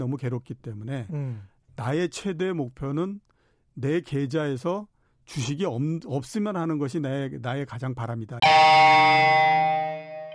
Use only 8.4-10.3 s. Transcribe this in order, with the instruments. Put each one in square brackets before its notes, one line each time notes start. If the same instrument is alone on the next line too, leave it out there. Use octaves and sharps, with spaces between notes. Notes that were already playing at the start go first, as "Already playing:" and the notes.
[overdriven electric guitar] D#5 G5